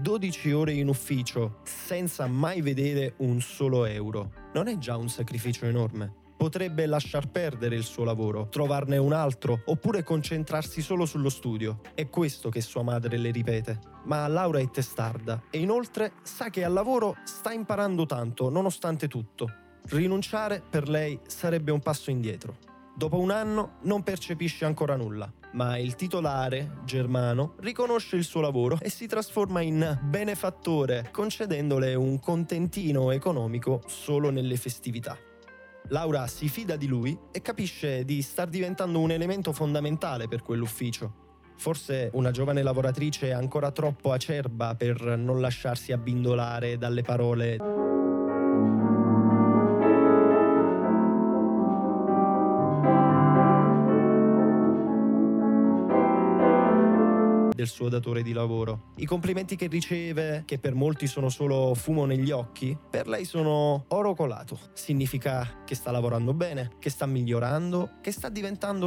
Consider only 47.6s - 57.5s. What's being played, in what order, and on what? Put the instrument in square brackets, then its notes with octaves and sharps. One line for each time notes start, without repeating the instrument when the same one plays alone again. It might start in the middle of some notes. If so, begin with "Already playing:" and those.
Already playing: [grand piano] G#3
C#4 F#4 A#4
G#3
C#4 F#4 A#4
A2
F#3 A#3 D4
A2
F#3 A#3 D4
G#3
C#4 E4 A4
G#3
C#4 E4 A4
F#3
A3 C4 E4
F#3
A3 C4 E4
G3
C4 D#4 F#4
G3
C4 D#4 F#4
D3
G3 C4 E4
D3
G3 C4 E4
A3
C4 D#4 F#4 A4
A3
C4 D#4 F#4 A4
E3
A3 C#4
E3
A3 C#4
F#3
B3 E4 G4 C5
F#3
B3 E4 G4 C5
A3
D4 F4 A4
A3